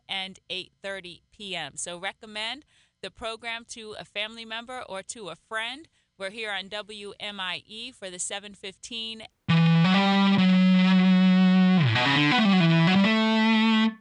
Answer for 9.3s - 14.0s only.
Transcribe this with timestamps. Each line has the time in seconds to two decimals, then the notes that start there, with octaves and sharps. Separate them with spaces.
9.49 E3
9.84 F#3
9.94 G3
10.38 F#3
11.86 A2
11.95 B2
12.05 C#3
12.16 D3
12.31 B3
12.38 A3
12.45 G3
12.53 F#3
12.60 E3
12.87 F#3
12.95 G3
13.04 A3